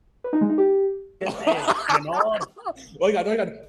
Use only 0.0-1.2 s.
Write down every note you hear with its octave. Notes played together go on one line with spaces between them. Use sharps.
B4
D#4
G#3
D#4
G4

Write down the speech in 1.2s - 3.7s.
gente menor. Oigan, oigan,